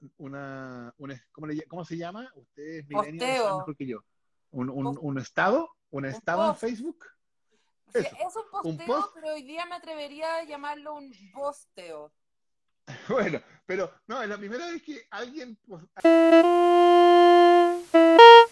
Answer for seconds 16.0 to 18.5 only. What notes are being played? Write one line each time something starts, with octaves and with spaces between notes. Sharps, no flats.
E4
E4
F4
E4
A#4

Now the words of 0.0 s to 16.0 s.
una, una- ¿cómo, le cómo se llama? Ustedes millennials Posteo. saben mejor que yo. Un, un, estado, un estado en. Facebook. Es un un posteo, post. pero hoy día me atrevería a llamarlo un posteo. Bueno, pero no, es la primera vez que alguien, pues,